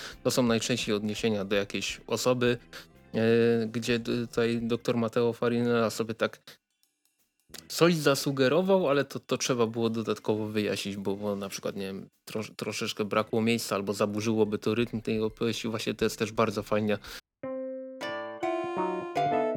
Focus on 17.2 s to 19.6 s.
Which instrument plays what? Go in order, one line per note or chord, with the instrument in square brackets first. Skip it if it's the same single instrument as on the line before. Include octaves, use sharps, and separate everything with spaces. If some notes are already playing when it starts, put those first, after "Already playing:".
[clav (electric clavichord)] C4
[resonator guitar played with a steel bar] A2 D5
[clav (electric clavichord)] E4 [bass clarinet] F4 [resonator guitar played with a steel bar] F#5
[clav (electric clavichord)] F#3 D#4
[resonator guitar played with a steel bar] D3 F5 [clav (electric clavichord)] G4 B4
[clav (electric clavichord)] B3 D#4 E5 [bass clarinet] A4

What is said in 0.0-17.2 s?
To są najczęściej odniesienia do jakiejś osoby, gdzie tutaj doktor Mateo Farinella sobie tak coś zasugerował, ale to, to trzeba było dodatkowo wyjaśnić, bo, bo na przykład, nie wiem, trosz, troszeczkę brakło miejsca albo zaburzyłoby to rytm tej opowieści. Właśnie to jest też bardzo fajna,